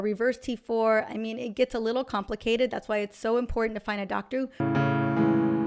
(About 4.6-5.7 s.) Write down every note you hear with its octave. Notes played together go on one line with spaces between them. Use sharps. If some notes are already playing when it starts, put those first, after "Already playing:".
Already playing: A2 C#3
A2 C#3
E3 G#3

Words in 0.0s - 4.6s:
reverse T4. I mean, it gets a little complicated. That's why it's so important to find a doctor